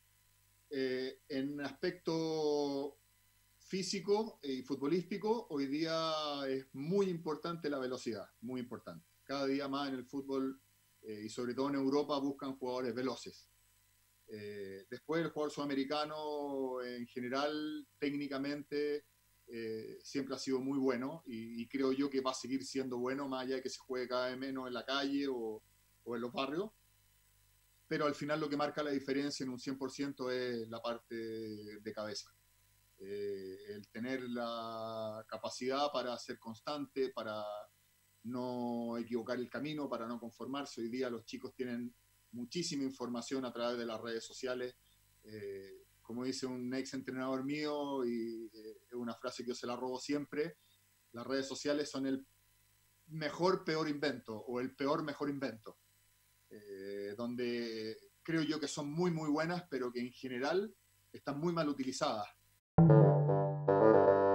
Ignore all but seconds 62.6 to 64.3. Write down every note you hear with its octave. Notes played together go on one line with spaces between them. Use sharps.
E3
A2 D3
G2
G2
G2
A2
G2
G2